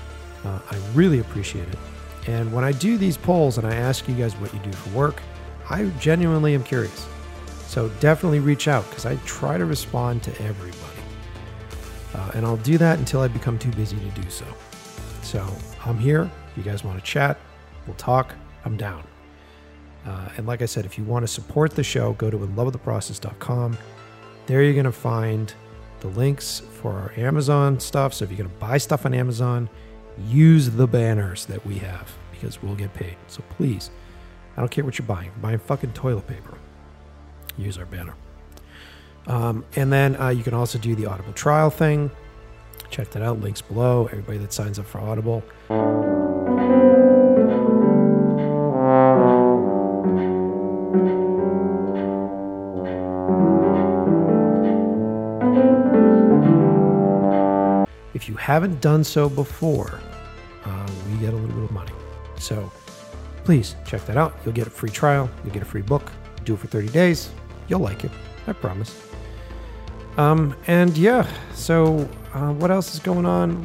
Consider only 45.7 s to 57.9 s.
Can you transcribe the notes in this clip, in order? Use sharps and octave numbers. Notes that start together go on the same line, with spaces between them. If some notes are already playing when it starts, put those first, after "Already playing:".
Already playing: A2
D4
F#2 D4
B3
B3
C4
C4
G2 B3
B2 A3
B3
A3
D3 G3
C3
B2 F#3
G2
F#2 F#3
G2
F#3
F#2 G3
G2
G2
F#2
F#3
E3
E3
G3
G2 E3
A3
A2
B3
C4
C4
D4
A3
G3
G2 D3
E3
G3
G3
G2
G3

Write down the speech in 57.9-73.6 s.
If you haven't done so before, uh, we get a little bit of money. So please check that out. You'll get a free trial. You'll get a free book. Do it for 30 days. You'll like it. I promise. Um, and yeah, so uh, what else is going on?